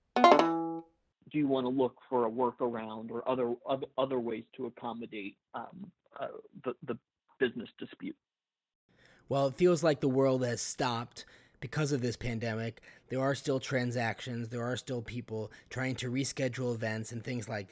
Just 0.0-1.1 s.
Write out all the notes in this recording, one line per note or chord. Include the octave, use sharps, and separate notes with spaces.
B3
F4
D3
E3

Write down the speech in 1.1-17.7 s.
do you want to look for a workaround or other other, ways to accommodate um, uh, the the business dispute? Well, it feels like the world has stopped because of this pandemic. There are still transactions, there are still people trying to reschedule events and things like